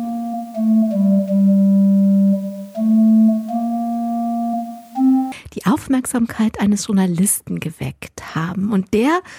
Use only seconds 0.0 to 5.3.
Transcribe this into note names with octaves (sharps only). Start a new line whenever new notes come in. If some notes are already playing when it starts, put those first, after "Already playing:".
Already playing: A#3
A3
G3
G3
A3
A#3
C4